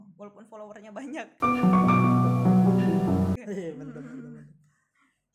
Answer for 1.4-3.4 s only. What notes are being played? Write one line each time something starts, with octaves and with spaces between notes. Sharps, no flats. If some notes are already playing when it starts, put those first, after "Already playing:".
B3 D6
F#3
C#6
B2 D6
B2
B3
F#3
G3
E3
F#2